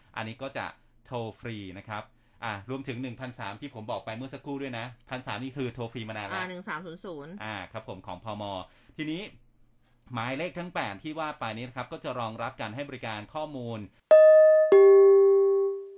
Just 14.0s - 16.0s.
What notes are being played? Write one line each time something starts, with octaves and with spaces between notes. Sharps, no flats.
D#5
G4